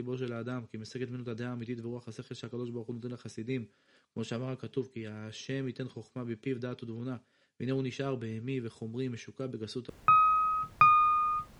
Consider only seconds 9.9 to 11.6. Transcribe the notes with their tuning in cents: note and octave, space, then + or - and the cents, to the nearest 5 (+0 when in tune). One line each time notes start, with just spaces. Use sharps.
D#6 +25
D#6 -25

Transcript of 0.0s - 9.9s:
ליבו של האדם, כי מסגת ממנו את הדעה האמיתית ורוח השכל שהקדוש ברוך הוא נותן לחסידים. כמו שאמר הכתוב, כי השם ייתן חוכמה בפיו דעת ותבונה. והנה הוא נשאר בהמי וחומרי משוקע בגסות